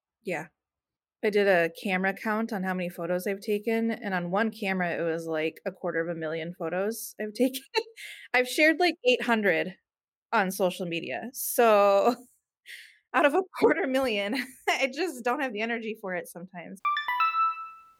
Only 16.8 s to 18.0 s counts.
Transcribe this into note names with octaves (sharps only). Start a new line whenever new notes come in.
D6
A6
B5
E6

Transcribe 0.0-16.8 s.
Yeah. I did a camera count on how many photos I've taken, and on one camera, it was like a quarter of a million photos I've taken. I've shared like 800 on social media. So out of a quarter million, I just don't have the energy for it sometimes.